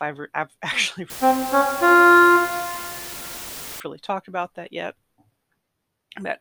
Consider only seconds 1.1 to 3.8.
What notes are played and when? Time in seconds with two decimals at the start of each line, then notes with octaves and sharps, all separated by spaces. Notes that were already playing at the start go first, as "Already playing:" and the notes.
1.22 C4
1.52 C#4
1.81 F4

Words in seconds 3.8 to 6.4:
really talked about that yet. That